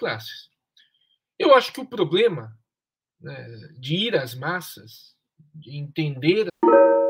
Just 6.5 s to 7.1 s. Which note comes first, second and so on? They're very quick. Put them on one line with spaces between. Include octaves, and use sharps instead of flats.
E4 A#4 C#5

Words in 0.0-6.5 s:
classes. Eu acho que o problema né, de ir às massas, de entender